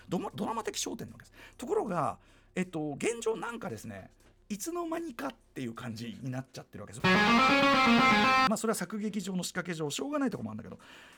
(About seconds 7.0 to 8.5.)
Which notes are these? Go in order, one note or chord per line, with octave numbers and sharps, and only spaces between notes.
F#3
G#3
A#3
C4
C#4
C#4
C4
A#3
C4
G#3
C4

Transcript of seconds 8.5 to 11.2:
まあそれは作劇上の仕掛け上しょうがないとこもあるんだけど